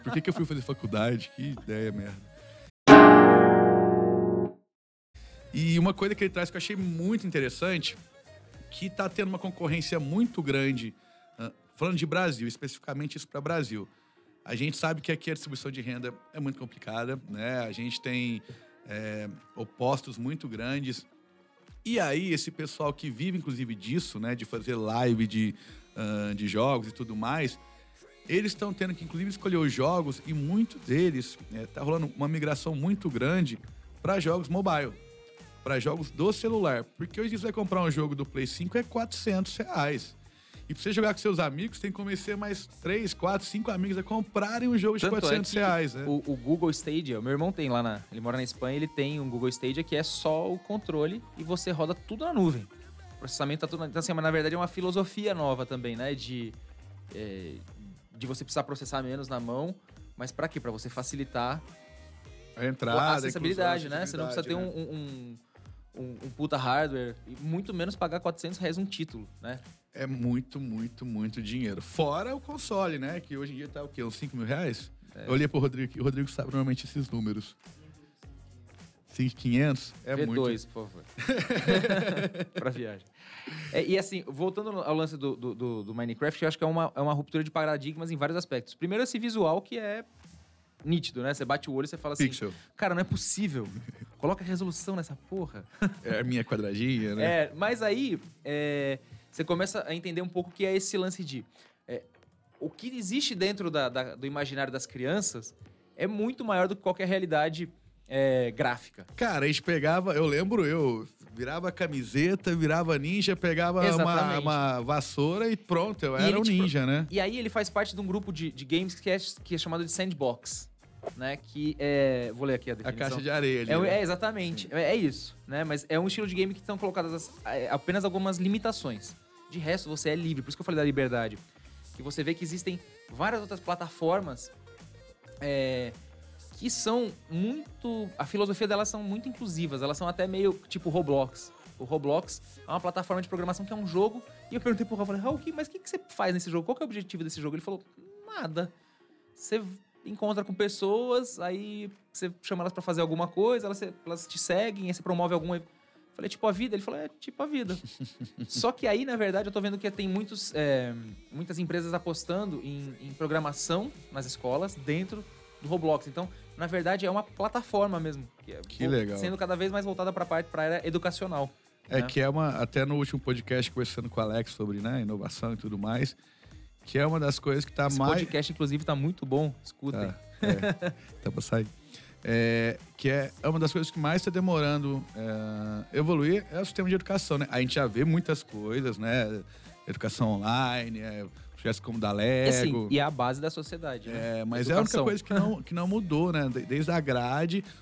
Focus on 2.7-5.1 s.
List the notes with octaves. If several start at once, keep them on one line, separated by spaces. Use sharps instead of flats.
F#2 A#2 G#3 A#3 D4 G5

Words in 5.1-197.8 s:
E uma coisa que ele traz que eu achei muito interessante, que tá tendo uma concorrência muito grande, uh, falando de Brasil, especificamente isso para Brasil. A gente sabe que aqui a distribuição de renda é muito complicada, né? A gente tem é, opostos muito grandes. E aí, esse pessoal que vive, inclusive, disso, né, de fazer live de, uh, de jogos e tudo mais, eles estão tendo que, inclusive, escolher os jogos e muitos deles está é, rolando uma migração muito grande para jogos mobile, para jogos do celular. Porque hoje você vai comprar um jogo do Play 5 é 400 reais. E pra você jogar com seus amigos, tem que convencer mais 3, 4, 5 amigos a comprarem um jogo de Tanto 400 é reais, né? O, o, Google Stadia, o meu irmão tem lá na. Ele mora na Espanha, ele tem um Google Stadia que é só o controle e você roda tudo na nuvem. O processamento tá tudo. Então, assim, mas na verdade é uma filosofia nova também, né? De. É, de você precisar processar menos na mão, mas para quê? Para você facilitar a entrada, a acessibilidade, né? Você não precisa ter né? um, um um, um, puta hardware e muito menos pagar 400 reais um título, né? É muito, muito, muito dinheiro. Fora o console, né? Que hoje em dia tá o quê? Uns 5 mil reais? É. Eu olhei pro Rodrigo aqui. O Rodrigo sabe normalmente esses números. 5,500 é V2, muito. por favor. pra viagem. É, e assim, voltando ao lance do, do, do, do Minecraft, eu acho que é uma, é uma ruptura de paradigmas em vários aspectos. Primeiro, esse visual que é nítido, né? Você bate o olho e você fala assim: Pixel. Cara, não é possível. Coloca resolução nessa porra. É a minha quadradinha, né? É, mas aí é, você começa a entender um pouco o que é esse lance de. É, o que existe dentro da, da, do imaginário das crianças é muito maior do que qualquer realidade é, gráfica. Cara, a gente pegava, eu lembro, eu virava camiseta, virava ninja, pegava uma, uma vassoura e pronto, eu E era um te ninja, né? E aí ele faz parte de um grupo de, de games que é, que é chamado de Sandbox, né? Que é... Vou ler aqui a A definição. caixa de areia ali. É, né? é, exatamente. É, é isso, né? Mas é um estilo de game que estão colocadas as- apenas algumas limitações. De resto, você é livre. Por isso que eu falei da liberdade. E você vê que existem várias outras plataformas é, que são muito... A filosofia delas são muito inclusivas. Elas são até meio tipo Roblox. O Roblox é uma plataforma de programação que é um jogo. E eu perguntei pro Raul, falei, Raul, mas o que, que você faz nesse jogo? Qual que é o objetivo desse jogo? Ele falou, nada. Você encontra com pessoas, aí você chama elas pra fazer alguma coisa, elas, elas te seguem, aí você promove algum. Falei, tipo a vida? Ele falou, é tipo a vida. Só que aí, na verdade, eu tô vendo que tem muitos, é, muitas empresas apostando em, em programação nas escolas dentro do Roblox. Então, na verdade, é uma plataforma mesmo. Que, é Que legal. Sendo cada vez mais voltada pra parte, pra área educacional. É né? que é uma. Até no último podcast, conversando com o Alex sobre né, inovação e tudo mais, que é uma das coisas que tá Esse mais. podcast, inclusive, tá muito bom. Escutem. Tá, é, tá pra sair. É, que é uma das coisas que mais está demorando é, evoluir é o sistema de educação, né? A gente já vê muitas coisas, né? Educação online, é, projetos como da E, Lego. assim, e é a base da sociedade. né? É, mas é a única Educação. coisa que não, que não mudou, né? De- Desde a grade,